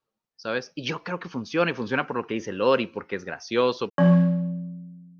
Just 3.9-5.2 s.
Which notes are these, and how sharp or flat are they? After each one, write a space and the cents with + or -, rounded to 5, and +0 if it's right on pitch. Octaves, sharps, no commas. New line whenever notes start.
F3 +0 C4 +25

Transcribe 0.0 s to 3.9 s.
¿sabes? Y yo creo que funciona y funciona por lo que dice Lori, porque es gracioso,